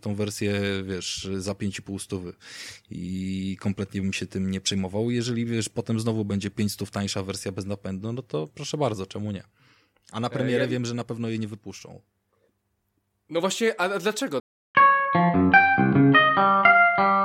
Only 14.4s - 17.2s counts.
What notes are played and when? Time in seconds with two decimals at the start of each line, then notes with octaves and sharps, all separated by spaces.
14.77 C#5
15.15 F3
15.34 F#2
15.54 G5
15.78 C2
15.95 C#3
16.15 D#5
16.37 G3
16.65 F5
16.98 G3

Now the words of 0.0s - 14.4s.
tą wersję, wiesz, za 5,5 stówy i kompletnie bym się tym nie przejmował. Jeżeli, wiesz, potem znowu znowu będzie 500 tańsza wersja bez napędu, no to proszę bardzo, czemu nie? A na e, premierę ja... wiem, że na pewno jej nie wypuszczą. No właśnie, a dlaczego?